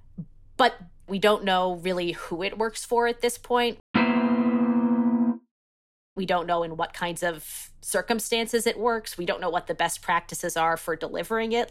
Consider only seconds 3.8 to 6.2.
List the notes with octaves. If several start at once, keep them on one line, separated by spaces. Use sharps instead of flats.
A#3 B3 E4 G4 B4 C5